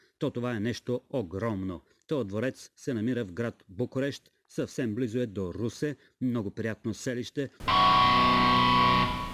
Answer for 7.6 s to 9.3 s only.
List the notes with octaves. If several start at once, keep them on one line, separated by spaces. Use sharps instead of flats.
F#2 B2